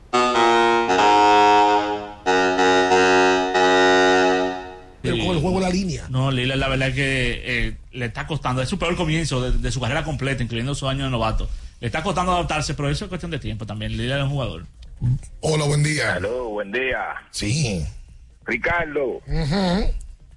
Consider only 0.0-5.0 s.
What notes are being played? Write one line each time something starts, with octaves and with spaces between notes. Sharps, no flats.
B2
A#2
F#2
G#2
F#2
F#2
F#2
F#2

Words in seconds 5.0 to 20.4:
con el juego de la línea. No, Lillard la verdad es que eh, le está costando, es su peor comienzo de, de su carrera completa, incluyendo su año de novato. Le está costando adaptarse, pero eso es cuestión de tiempo también. Lillard es un jugador. Hola, buen día. Aló, buen día. Sí. Ricardo, Ujú.